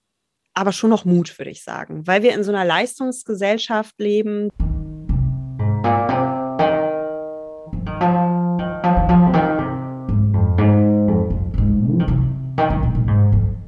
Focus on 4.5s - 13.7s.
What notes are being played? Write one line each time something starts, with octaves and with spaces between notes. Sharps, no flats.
D#3
C3
G#2
A#2
C3
D#3
F3
D#3
F3
D#3
F3
D#3
F3
C3
D#3
C3
G#2
F2
G#2
F2
F2
F2
G#2
F3
D#3
C3
D#3
D#3
A#2
A#2
G#2
F2